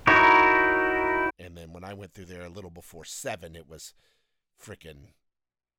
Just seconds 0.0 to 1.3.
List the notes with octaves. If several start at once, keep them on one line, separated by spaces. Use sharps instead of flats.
D#4 E4 F#4 A#4 C#5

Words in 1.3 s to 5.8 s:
And then when I went through there a little before 7, it was freaking